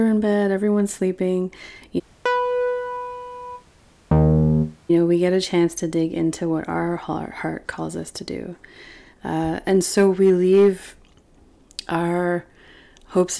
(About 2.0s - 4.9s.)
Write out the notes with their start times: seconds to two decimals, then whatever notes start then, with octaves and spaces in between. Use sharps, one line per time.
2.25 B4
4.11 D#2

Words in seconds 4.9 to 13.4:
know we get a chance to dig into what our heart, calls us to do. Uh, and so we leave our hopes